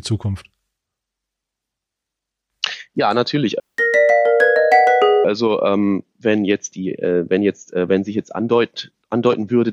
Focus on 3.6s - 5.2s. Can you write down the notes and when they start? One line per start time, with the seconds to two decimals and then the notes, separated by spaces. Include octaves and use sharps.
3.78 A#4 A#6
3.94 D5 B6
4.09 F5 B6
4.25 A#4
4.40 B4 G#6
4.56 D#5
4.72 F#5 B6
4.87 B4 B6
5.02 G#4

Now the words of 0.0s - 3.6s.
Zukunft? Ja, natürlich.